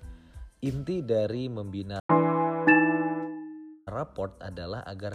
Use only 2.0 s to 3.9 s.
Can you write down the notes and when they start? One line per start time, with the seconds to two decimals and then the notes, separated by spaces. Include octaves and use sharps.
2.09 E3 D4 C6
2.67 D#4 A6 E7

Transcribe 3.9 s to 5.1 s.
raport adalah agar